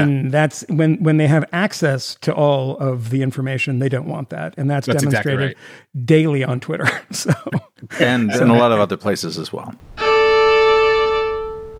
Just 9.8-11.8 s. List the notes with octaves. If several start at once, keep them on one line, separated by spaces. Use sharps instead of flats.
A4 D5